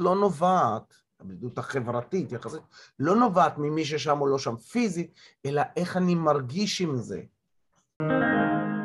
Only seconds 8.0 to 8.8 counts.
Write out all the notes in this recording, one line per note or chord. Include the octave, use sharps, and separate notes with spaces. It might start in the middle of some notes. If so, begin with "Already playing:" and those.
Already playing: D#3
C4
A#3
G#3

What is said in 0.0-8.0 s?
לא נובעת, הבדידות החברתית יחסית, לא נובעת ממי ששם או לא שם פיזית, אלא איך אני מרגיש עם זה.